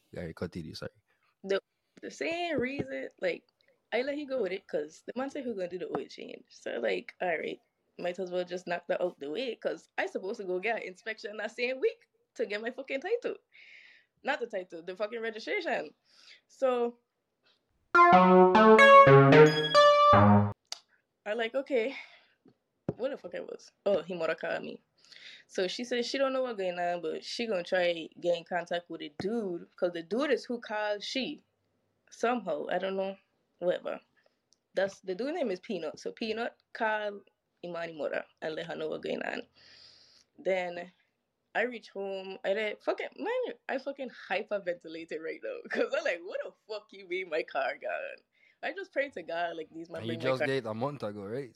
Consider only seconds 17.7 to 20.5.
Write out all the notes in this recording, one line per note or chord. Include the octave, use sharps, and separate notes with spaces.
F4
F#3
A3
C#5
C#3
D#3
G#6
D5
G#2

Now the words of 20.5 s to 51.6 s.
I like, okay, what the fuck I was? Oh, mother called me. So she said she don't know what going on, but she gonna try get contact with the dude because the dude is who called she. Somehow, I don't know, whatever. That's the dude name is Peanut. So Peanut called Imani mother and let her know what's going on. Then I reach home. and I fucking man, I fucking hyperventilated right now because I'm like, what the fuck you mean my car gone? I just prayed to God like these my you just get a month ago, right?